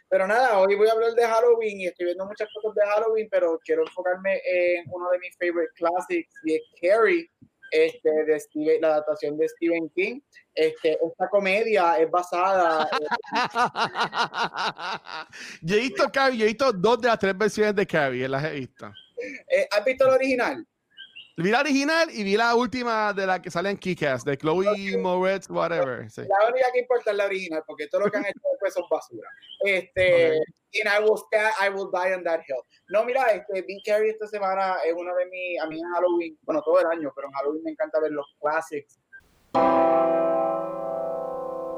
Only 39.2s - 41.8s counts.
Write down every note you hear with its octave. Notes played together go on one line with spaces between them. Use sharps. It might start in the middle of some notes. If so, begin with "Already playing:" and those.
E3 F#3 C4 G4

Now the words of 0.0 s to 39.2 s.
Pero nada, hoy voy a hablar de Halloween y estoy viendo muchas cosas de Halloween, pero quiero enfocarme en uno de mis favorite classics y es Carrie, este, de Stephen- la adaptación de Stephen King. Este, esta comedia es basada yo he visto Carrie, yo he visto dos de las tres versiones de Carrie, las he visto. eh, ¿Has visto el original? Vi la original y vi la última de la que sale en Kick-Ass, de Chloe Moretz, whatever. sí. La única que importa es la original, porque todo lo que han hecho después son basura. Este, and I will, I will die on that hill. No, mira, este, Big Carrie esta semana es uno de mis, a mí en Halloween, bueno, todo el año, pero en Halloween me encanta ver los classics.